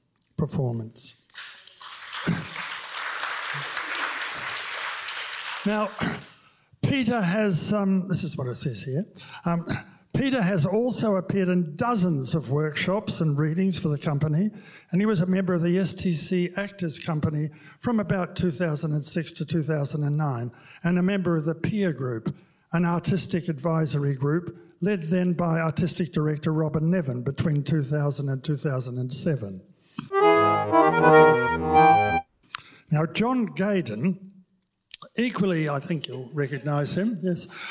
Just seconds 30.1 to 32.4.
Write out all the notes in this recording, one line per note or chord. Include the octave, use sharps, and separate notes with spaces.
G4
E3 G#4
G#2
D#3
D#3
E4
E2 G4
A#4
D#3 B4
E2 A#4
B2
E2
D#3
E3 G5
G#2
E2